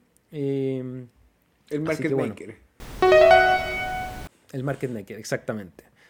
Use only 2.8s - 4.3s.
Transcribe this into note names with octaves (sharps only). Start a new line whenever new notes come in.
F#4
D#5
E5
F#5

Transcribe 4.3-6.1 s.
el market maker, exactamente.